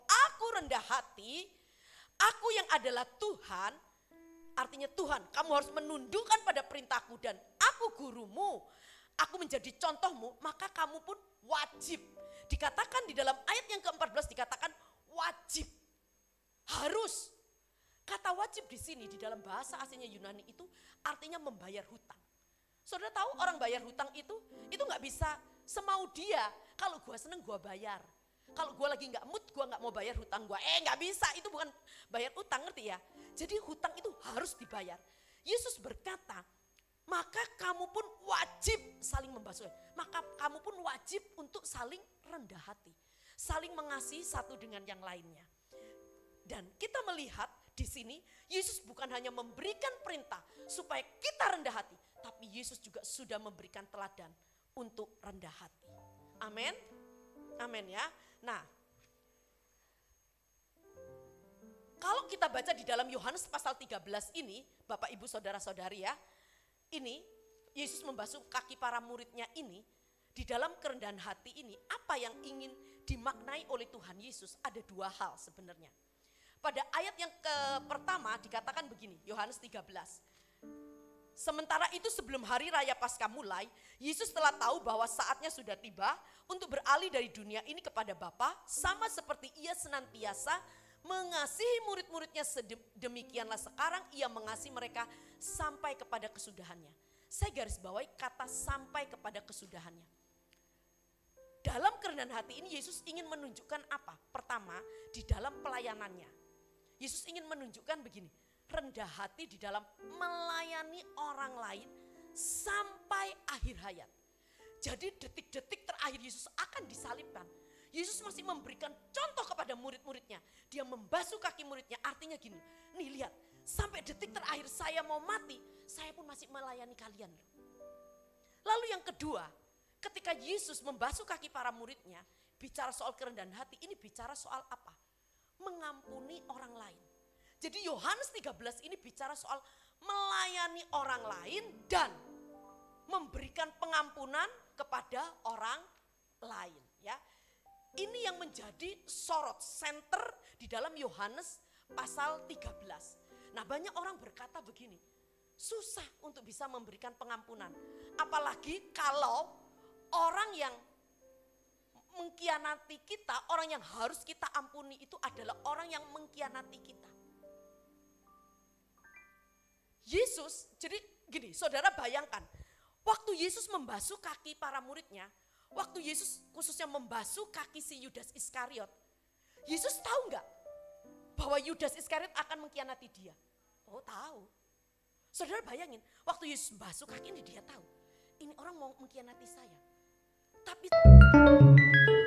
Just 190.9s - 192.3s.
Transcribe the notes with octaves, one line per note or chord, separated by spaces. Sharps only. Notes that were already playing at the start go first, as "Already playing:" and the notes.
E5
C2
F6
D4
C#5
C#3
B6
G#6
A4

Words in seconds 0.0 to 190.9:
aku rendah hati, aku yang adalah Tuhan, artinya Tuhan, kamu harus menundukkan pada perintahku dan aku gurumu, aku menjadi contohmu, maka kamu pun wajib. Dikatakan di dalam ayat yang ke-14 dikatakan wajib. Harus. Kata wajib di sini di dalam bahasa aslinya Yunani itu artinya membayar hutang. Saudara tahu orang bayar hutang itu, itu nggak bisa semau dia. Kalau gua seneng gua bayar. Kalau gua lagi nggak mood, gua nggak mau bayar hutang gua. Eh nggak bisa, itu bukan bayar hutang ngerti ya. Jadi hutang itu harus dibayar. Yesus berkata, maka kamu pun wajib saling membasuh. Maka kamu pun wajib untuk saling rendah hati. Saling mengasihi satu dengan yang lainnya. Dan kita melihat di sini Yesus bukan hanya memberikan perintah supaya kita rendah hati, tapi Yesus juga sudah memberikan teladan untuk rendah hati. Amin. Amin ya. Nah, kalau kita baca di dalam Yohanes pasal 13 ini, Bapak Ibu Saudara-saudari ya, ini Yesus membasuh kaki para muridnya ini di dalam kerendahan hati ini apa yang ingin dimaknai oleh Tuhan Yesus ada dua hal sebenarnya. Pada ayat yang ke pertama dikatakan begini, Yohanes 13. Sementara itu sebelum hari raya Paskah mulai, Yesus telah tahu bahwa saatnya sudah tiba untuk beralih dari dunia ini kepada Bapa, sama seperti ia senantiasa mengasihi murid-muridnya sedemikianlah sekarang ia mengasihi mereka sampai kepada kesudahannya. Saya garis bawahi kata sampai kepada kesudahannya. Dalam kerendahan hati ini Yesus ingin menunjukkan apa? Pertama, di dalam pelayanannya. Yesus ingin menunjukkan begini, rendah hati di dalam melayani orang lain sampai akhir hayat. Jadi detik-detik terakhir Yesus akan disalibkan Yesus masih memberikan contoh kepada murid-muridnya. Dia membasuh kaki muridnya. Artinya gini, nih lihat, sampai detik terakhir saya mau mati, saya pun masih melayani kalian. Lalu yang kedua, ketika Yesus membasuh kaki para muridnya, bicara soal kerendahan hati, ini bicara soal apa? Mengampuni orang lain. Jadi Yohanes 13 ini bicara soal melayani orang lain dan memberikan pengampunan kepada orang lain ya. Ini yang menjadi sorot center di dalam Yohanes pasal 13. Nah banyak orang berkata begini, susah untuk bisa memberikan pengampunan. Apalagi kalau orang yang mengkhianati kita, orang yang harus kita ampuni itu adalah orang yang mengkhianati kita. Yesus, jadi gini, saudara bayangkan, waktu Yesus membasuh kaki para muridnya, Waktu Yesus khususnya membasuh kaki si Yudas Iskariot, Yesus tahu nggak bahwa Yudas Iskariot akan mengkhianati dia? Oh tahu. Saudara bayangin, waktu Yesus membasuh kaki ini dia tahu. Ini orang mau mengkhianati saya. Tapi